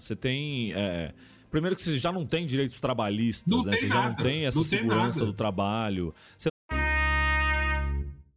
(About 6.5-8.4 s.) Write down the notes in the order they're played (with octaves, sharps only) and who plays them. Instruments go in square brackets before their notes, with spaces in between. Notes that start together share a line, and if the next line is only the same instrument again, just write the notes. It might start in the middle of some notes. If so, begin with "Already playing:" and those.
[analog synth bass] C#2 [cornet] D#4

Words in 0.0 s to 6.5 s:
você tem. é, primeiro que você já não tem direitos trabalhistas, né? tem Você já não nada, tem essa não tem segurança nada. do trabalho. Você